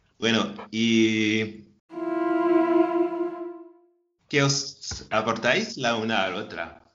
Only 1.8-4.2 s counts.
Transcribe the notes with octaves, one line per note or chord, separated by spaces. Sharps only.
E4 F4